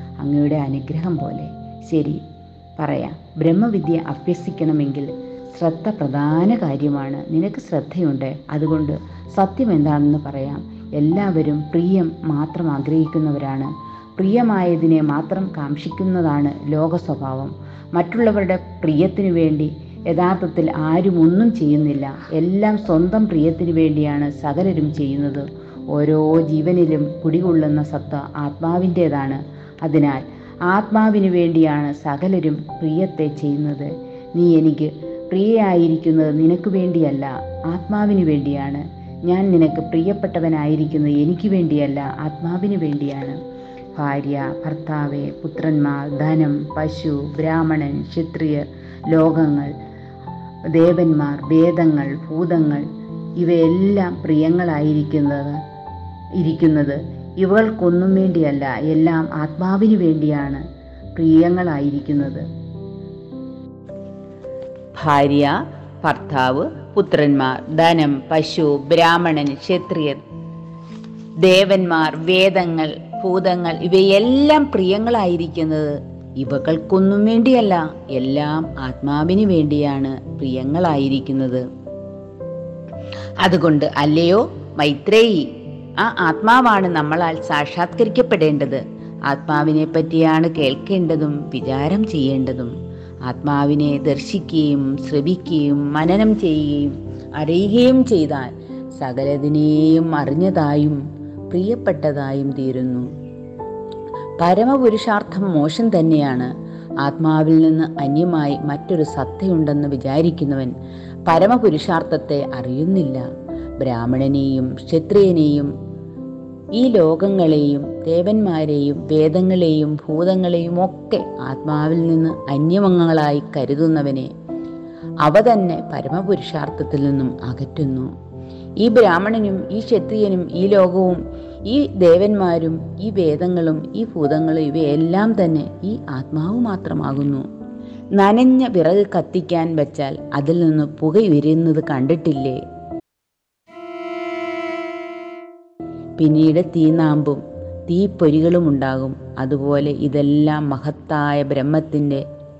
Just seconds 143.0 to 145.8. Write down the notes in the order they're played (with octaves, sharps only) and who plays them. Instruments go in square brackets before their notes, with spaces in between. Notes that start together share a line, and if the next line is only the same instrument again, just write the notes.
[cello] E4 F4